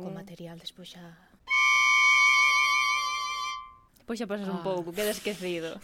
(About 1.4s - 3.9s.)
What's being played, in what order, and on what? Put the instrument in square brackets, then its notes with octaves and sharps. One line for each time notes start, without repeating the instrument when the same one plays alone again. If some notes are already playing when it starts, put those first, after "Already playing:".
[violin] C6 D6 [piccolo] C#7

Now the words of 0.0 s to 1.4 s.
con material, despois xa